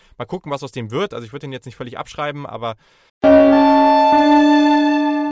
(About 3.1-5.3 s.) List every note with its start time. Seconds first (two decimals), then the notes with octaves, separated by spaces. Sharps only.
3.24 C#4 G4 D#5
3.53 A5
4.12 D4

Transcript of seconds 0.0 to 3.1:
Mal gucken, was aus dem wird. Also ich würde den jetzt nicht völlig abschreiben, aber